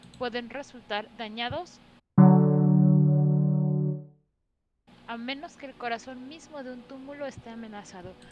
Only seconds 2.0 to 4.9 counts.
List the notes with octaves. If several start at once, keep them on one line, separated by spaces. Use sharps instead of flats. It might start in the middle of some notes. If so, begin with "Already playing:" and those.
D3 F#3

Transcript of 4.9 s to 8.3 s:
a menos que el corazón mismo de un túmulo esté amenazado.